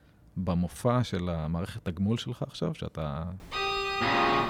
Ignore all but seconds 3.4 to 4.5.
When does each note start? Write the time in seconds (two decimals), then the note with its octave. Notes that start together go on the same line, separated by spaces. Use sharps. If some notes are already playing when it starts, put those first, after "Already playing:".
3.52 G4 D#6
4.02 A#2 C#3